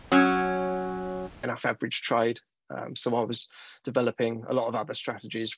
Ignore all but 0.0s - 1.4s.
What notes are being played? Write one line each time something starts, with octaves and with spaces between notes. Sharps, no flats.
F#3 C#4